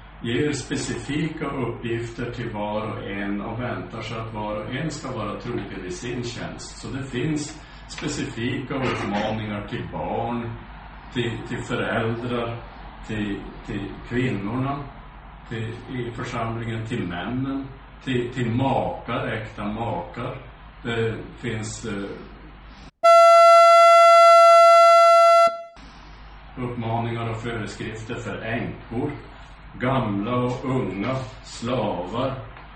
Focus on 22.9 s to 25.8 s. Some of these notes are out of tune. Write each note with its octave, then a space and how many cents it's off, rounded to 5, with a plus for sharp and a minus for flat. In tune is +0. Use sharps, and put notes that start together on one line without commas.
E5 +45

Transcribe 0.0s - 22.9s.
ger specifika uppgifter till var och en och väntar sig att var och en ska vara trogen i sin tjänst. Så det finns specifika uppmaningar till barn, till, till föräldrar, till, till kvinnorna, till, i församlingen, till männen, till, till makar, äkta makar. Det finns eh,